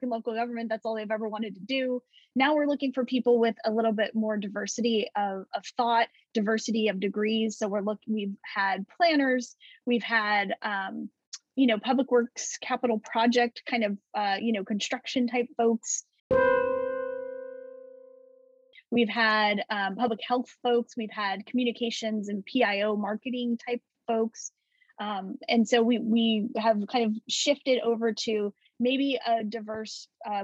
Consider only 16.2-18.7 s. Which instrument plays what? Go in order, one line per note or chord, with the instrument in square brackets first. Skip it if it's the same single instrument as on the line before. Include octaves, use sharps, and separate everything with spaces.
[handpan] B4 C5